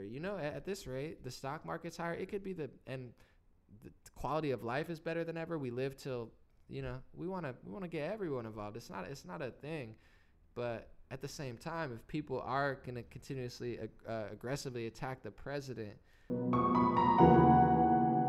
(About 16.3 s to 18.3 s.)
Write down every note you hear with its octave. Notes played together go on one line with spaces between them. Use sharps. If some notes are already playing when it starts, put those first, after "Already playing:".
Already playing: B2 F#3 B3
C#6
B5
A#5
D#2 C#3 E3 F#5